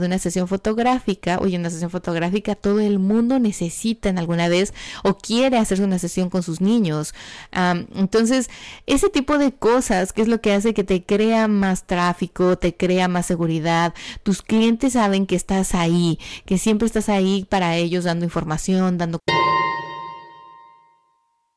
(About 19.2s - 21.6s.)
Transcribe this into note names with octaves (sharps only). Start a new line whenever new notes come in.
A#5 C6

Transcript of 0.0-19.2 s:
de una sesión fotográfica. Oye, una sesión fotográfica todo el mundo necesita en alguna vez o quiere hacerse una sesión con sus niños. entonces, ese tipo de cosas que es lo que hace que te crea más tráfico, te crea más seguridad. Tus clientes saben que estás ahí, que siempre estás ahí para ellos dando información, dando